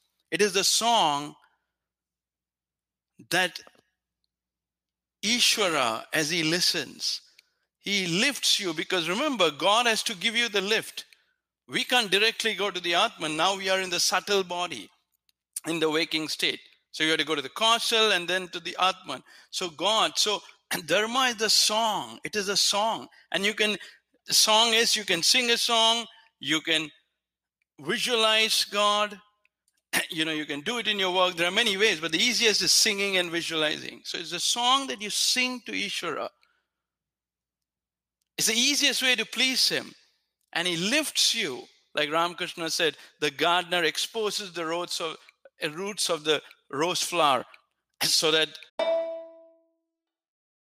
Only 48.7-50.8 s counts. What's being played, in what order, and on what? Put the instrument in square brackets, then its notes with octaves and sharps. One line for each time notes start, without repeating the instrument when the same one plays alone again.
[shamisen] E4